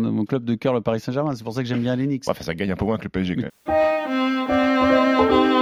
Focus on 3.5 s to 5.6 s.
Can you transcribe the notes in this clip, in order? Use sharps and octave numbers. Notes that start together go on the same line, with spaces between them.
D#4 D#5 G5
C4
C4 D5 F#5
D5
C5 D#5
A4
C4 D#4 G4